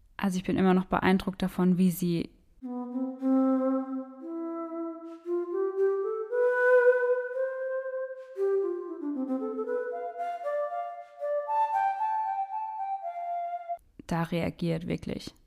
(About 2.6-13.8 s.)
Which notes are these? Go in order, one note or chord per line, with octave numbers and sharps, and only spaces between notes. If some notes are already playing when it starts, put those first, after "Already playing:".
C4
B3
C4
C4
E4
F4
G4
G4
A4
B4
C5
G4
F4
E4
D4
C4
C4
A4
A4
B4
F5
F5
D5
F5
D5
A5
G5
A5
G5
A5
G5
F5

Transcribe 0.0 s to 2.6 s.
Also ich bin immer noch beeindruckt davon, wie sie